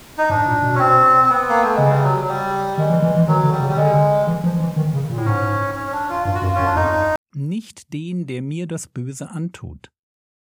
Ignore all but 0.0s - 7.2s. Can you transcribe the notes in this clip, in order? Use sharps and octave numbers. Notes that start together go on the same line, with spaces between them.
D#4
G#2 D4
A#2
B2
C#4
C4
C4
B3
A#3
A3
C#3 G#3
G3
F#3
F#3
G3
D#3 G#3
E3
E3
E3
D#3 F#3
D3
G3
C#3
G3
D3 G#3
E3
F3
E3
D#3
C#3
A#2
A2
G#2 C#4
C#4
C#4
D4
F4
G2 F4
F#4
F#2 F4
F#2 C#4
D4
F2 D#4